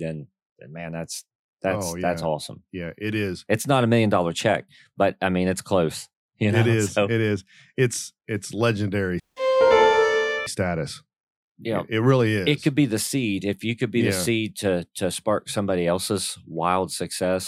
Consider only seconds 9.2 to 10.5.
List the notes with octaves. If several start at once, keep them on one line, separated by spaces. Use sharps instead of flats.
C5
A#4
A4 D5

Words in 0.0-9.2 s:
then then man that's that's Oh, that's awesome yeah, it is. it's not a million dollar check but i mean it's close you know it is. so, It is. It's it's legendary